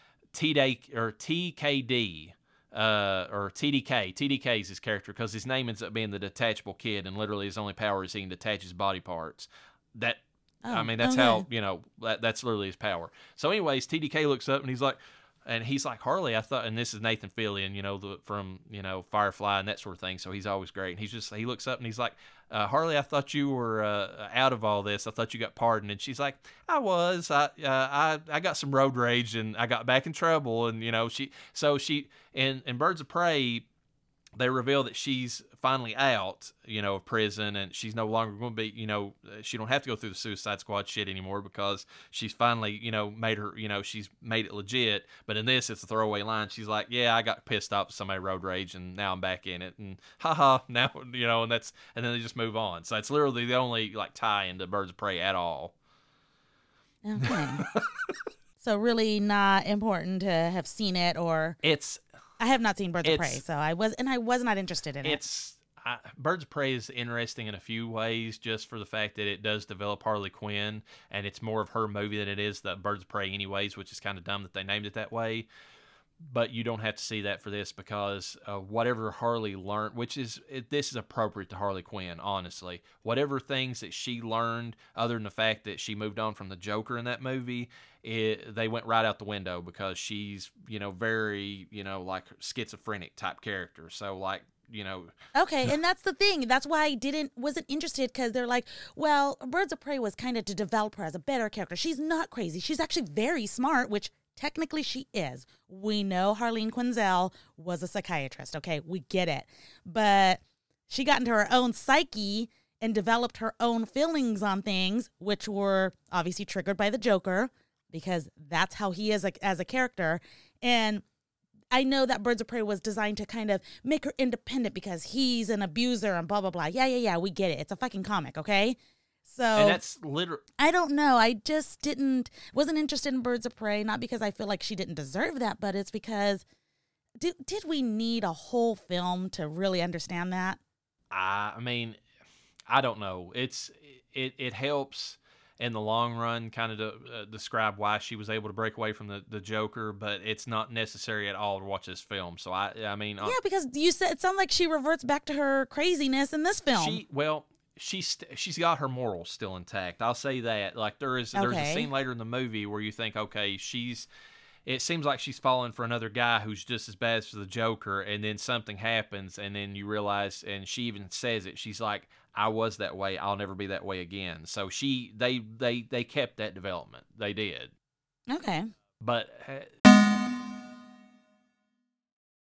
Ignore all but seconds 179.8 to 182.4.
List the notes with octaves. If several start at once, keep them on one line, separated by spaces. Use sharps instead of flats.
G#3 B3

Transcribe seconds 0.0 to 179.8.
T Day or TKD uh or TDK TDK is his character because his name ends up being the detachable kid and literally his only power is he can detach his body parts. That oh, I mean that's okay. how you know that, that's literally his power. So anyways TDK looks up and he's like and he's like Harley. I thought, and this is Nathan Fillion, you know, the, from you know Firefly and that sort of thing. So he's always great. And he's just he looks up and he's like, uh, Harley, I thought you were uh, out of all this. I thought you got pardoned. And she's like, I was. I uh, I I got some road rage and I got back in trouble. And you know she so she and in Birds of Prey they reveal that she's finally out, you know, of prison, and she's no longer going to be, you know, uh, she don't have to go through the Suicide Squad shit anymore because she's finally, you know, made her, you know, she's made it legit. But in this, it's a throwaway line. She's like, "Yeah, I got pissed off somebody road rage, and now I'm back in it, and haha, now, you know, and that's, and then they just move on. So it's literally the only like tie into Birds of Prey at all. Okay. so really not important to have seen it or it's I have not seen Birds of Prey, so I was and I was not interested in it. It's I, Birds of Prey is interesting in a few ways, just for the fact that it does develop Harley Quinn, and it's more of her movie than it is the Birds of Prey, anyways, which is kind of dumb that they named it that way. But you don't have to see that for this because uh, whatever Harley learned, which is it, this is appropriate to Harley Quinn, honestly. Whatever things that she learned, other than the fact that she moved on from the Joker in that movie, it, they went right out the window because she's you know very you know like schizophrenic type character. So like you know. Okay, and that's the thing. That's why I didn't wasn't interested because they're like, well, Birds of Prey was kind of to develop her as a better character. She's not crazy. She's actually very smart, which technically she is. We know Harleen Quinzel was a psychiatrist. Okay, we get it, but she got into her own psyche and developed her own feelings on things, which were obviously triggered by the Joker because that's how he is a, as a character. And I know that Birds of Prey was designed to kind of make her independent because he's an abuser and blah blah blah. Yeah, yeah, yeah. We get it. It's a fucking comic, okay? So and that's literally. I don't know. I just didn't wasn't interested in Birds of Prey. Not because I feel like she didn't deserve that, but it's because did did we need a whole film to really understand that? I mean, I don't know. It's it it helps in the long run kind of to uh, describe why she was able to break away from the, the Joker, but it's not necessary at all to watch this film. So I, I mean, uh, yeah, because you said it sounds like she reverts back to her craziness in this film. She well, she's she's got her morals still intact. I'll say that. Like there is okay. there's a scene later in the movie where you think, okay, she's it seems like she's falling for another guy who's just as bad as the Joker, and then something happens, and then you realize, and she even says it. She's like, "I was that way. I'll never be that way again." So she, they, they, they kept that development. They did. Okay. But uh,